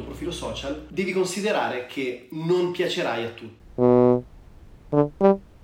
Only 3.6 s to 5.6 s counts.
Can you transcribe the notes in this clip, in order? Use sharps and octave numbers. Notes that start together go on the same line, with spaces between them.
B2
D3
G3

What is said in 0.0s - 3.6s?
profilo social, devi considerare che non piacerai a tutti.